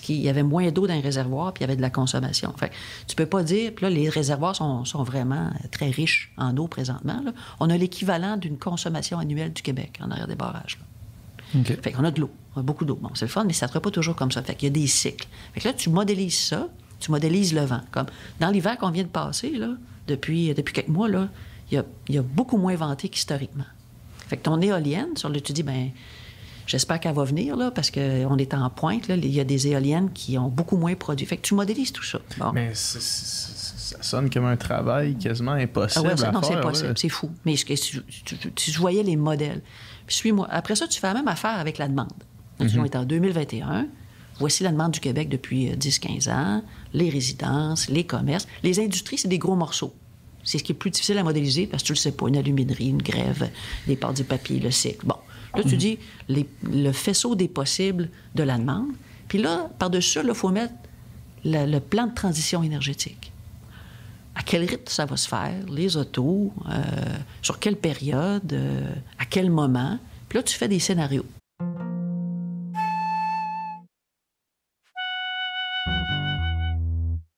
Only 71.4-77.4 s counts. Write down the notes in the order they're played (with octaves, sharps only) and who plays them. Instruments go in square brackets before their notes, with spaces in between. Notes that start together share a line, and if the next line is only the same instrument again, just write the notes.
[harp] F3
F3 A#3
[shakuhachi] A5
[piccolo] F#5
[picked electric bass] D2 E3 F#3
G2 D3
E2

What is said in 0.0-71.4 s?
qu'il y avait moins d'eau dans les réservoirs, puis il y avait de la consommation. Fait tu peux pas dire, puis là, les réservoirs sont, vraiment très riches en eau présentement. On a l'équivalent d'une consommation annuelle du Québec en arrière des barrages. OK. Fait qu'on a de l'eau, on a beaucoup d'eau. Bon, c'est le fun, mais ça ne sera pas toujours comme ça. Fait qu'il y a des cycles. Fait que là, tu modélises ça, tu modélises le vent. Comme dans l'hiver qu'on vient de passer, là, depuis, depuis quelques mois, là, il y a, il y a beaucoup moins venté qu'historiquement. Fait que ton éolienne, sur le, tu dis, ben, j'espère qu'elle va venir, là, parce qu'on est en pointe, là, il y a des éoliennes qui ont beaucoup moins produit. Fait que tu modélises tout ça. Bon. Mais ça sonne comme un travail quasiment Ah impossible ouais, ça, à non, c'est faire. possible, là. c'est fou. Mais si je voyais les modèles, puis suis-moi. Après ça, tu fais la même affaire avec la demande. Dis, On est en 2021. Voici la demande du Québec depuis euh, 10-15 ans. Les résidences, les commerces. Les industries, c'est des gros morceaux. C'est ce qui est plus difficile à modéliser parce que tu le sais pas. Une aluminerie, une grève, des parts du papier, le cycle. Bon. Là, tu dis les- le faisceau des possibles de la demande. Puis là, par-dessus il faut mettre le plan de transition énergétique à quel rythme ça va se faire, les autos, euh, sur quelle période, euh, à quel moment? Puis là, tu fais des scénarios.